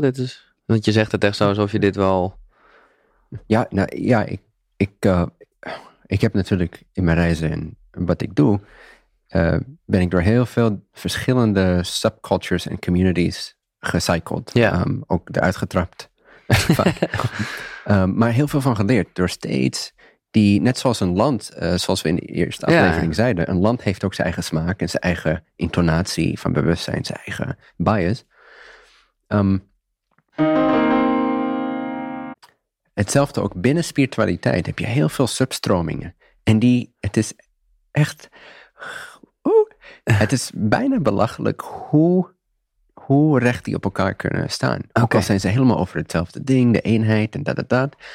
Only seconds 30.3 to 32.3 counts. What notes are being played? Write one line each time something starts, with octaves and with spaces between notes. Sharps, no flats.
D#3 D#4
C4
C4
A#3
C4